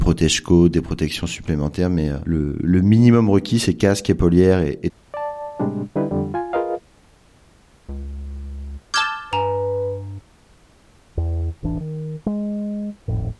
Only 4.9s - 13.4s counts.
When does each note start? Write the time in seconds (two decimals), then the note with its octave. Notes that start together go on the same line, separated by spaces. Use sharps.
5.14 D5 A5
5.60 A2 C3 G3 G#3 D4
5.96 D3 G3 D#4 E4 B4
6.11 F2 D3 G3
6.34 F4 G#5
6.53 F4 G#4 A#4 B4 D#5 F5
7.89 C#2
8.94 A5 D6 E6 F6 G6 G#6
9.33 G2 B4 G#5 A#5 E7
11.17 E2
11.63 D#1 A1 E3 D4
11.80 D#3
12.26 G#3
13.08 D#1 G#1 F2 A2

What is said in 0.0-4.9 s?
protèges-côtes, des protections supplémentaires, mais le, le minimum requis c'est casque et polières et, et